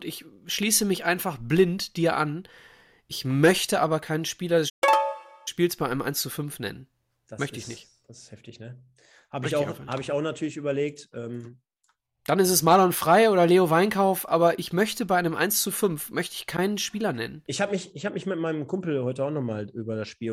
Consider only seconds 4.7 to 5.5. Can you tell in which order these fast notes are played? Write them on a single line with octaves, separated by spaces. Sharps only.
C#5 A5 D#5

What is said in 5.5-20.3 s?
Spiels bei einem 1 zu 5 nennen. Das möchte ist, ich nicht. Das ist heftig, ne? Habe ich, auch, hab ich auch natürlich überlegt. Ähm, Dann ist es Marlon Frey oder Leo Weinkauf, aber ich möchte bei einem 1 zu 5 möchte ich keinen Spieler nennen. Ich habe mich, hab mich mit meinem Kumpel heute auch nochmal über das Spiel